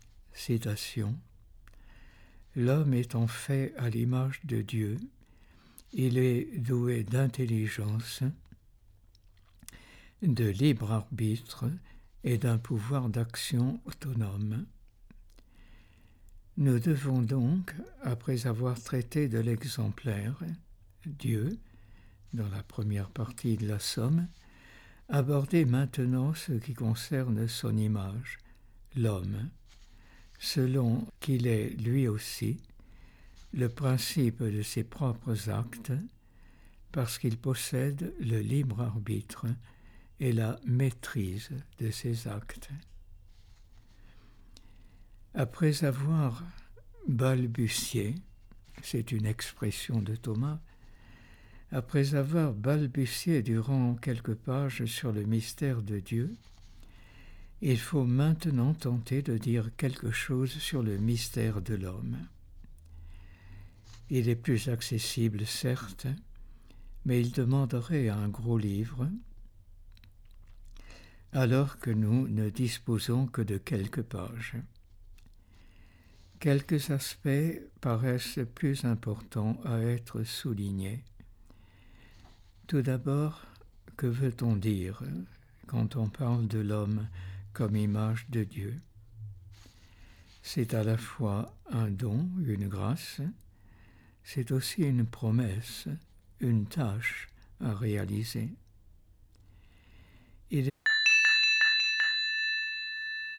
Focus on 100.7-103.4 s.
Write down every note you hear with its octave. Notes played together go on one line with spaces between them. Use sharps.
A6
E7
A6
E7
A6
E7
A6